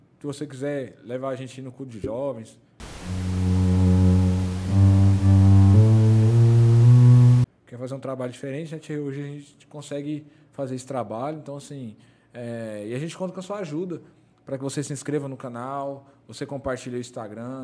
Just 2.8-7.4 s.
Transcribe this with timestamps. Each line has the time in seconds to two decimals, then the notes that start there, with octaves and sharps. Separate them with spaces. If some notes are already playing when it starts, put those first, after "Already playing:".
3.04 F#2
4.66 G2
5.20 G2
5.74 A2
6.28 A#2
6.82 B2